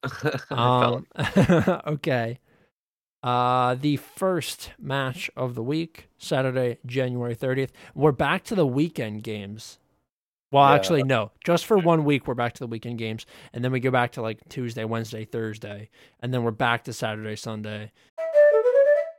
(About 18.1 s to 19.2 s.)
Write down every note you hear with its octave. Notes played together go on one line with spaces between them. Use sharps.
E5
D5
A4
B4
C#5
D5
E5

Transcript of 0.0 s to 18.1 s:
Um, okay. Uh, the first match of the week, Saturday, January 30th. We're back to the weekend games. Well, Yeah. actually, no. Just for one week, we're back to the weekend games. And then we go back to like Tuesday, Wednesday, Thursday. And then we're back to Saturday, Sunday.